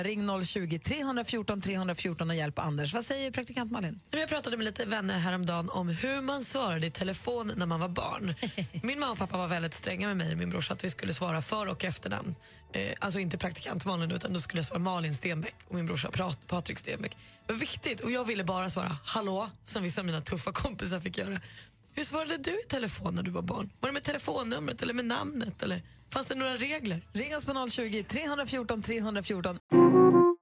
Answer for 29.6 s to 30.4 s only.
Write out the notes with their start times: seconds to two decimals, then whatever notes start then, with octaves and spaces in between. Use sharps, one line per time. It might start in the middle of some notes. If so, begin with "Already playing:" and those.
29.72 C3 D#3 F#3 C4 F4
29.92 F#4
30.12 F4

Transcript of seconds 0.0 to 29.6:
Ring 020 314 314 och hjälp Anders. Vad säger praktikant Malin? Jag pratade med lite vänner häromdagen om hur man svarade i telefon när man var barn. Min mamma och pappa var väldigt stränga med mig och min brorsa att vi skulle svara för och efternamn. Eh, alltså inte praktikant Malin utan då skulle jag svara Malin Stenbeck och min brorsa Pat- Patrik Stenbeck. Det var viktigt och jag ville bara svara hallå som vissa av mina tuffa kompisar fick göra. Hur svarade du i telefon när du var barn? Var det med telefonnumret eller med namnet? Eller fanns det några regler? Ring oss på 020 314 314.